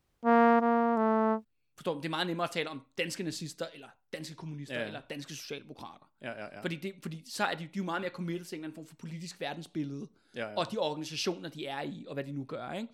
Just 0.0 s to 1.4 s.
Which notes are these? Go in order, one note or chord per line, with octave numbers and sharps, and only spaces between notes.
A#3
A#3
A3